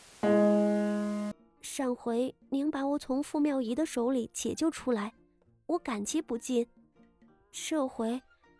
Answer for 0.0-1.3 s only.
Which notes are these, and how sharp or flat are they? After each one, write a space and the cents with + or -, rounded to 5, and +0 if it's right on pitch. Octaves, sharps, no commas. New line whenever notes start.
G#3 +0 E4 +25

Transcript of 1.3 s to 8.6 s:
上回您把我从傅妙仪的手里解救出来，我感激不尽。这回，